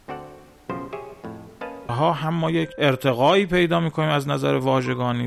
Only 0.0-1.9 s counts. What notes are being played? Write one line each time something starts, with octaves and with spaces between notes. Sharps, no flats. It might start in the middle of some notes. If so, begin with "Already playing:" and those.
D2 C4 F#4 A4 D5 F#5
B1 F#2 C#3 F3 C5
G4 G#4 C#5 E5
F2 A2
A#3 C#4 B4 D#5 F5 A5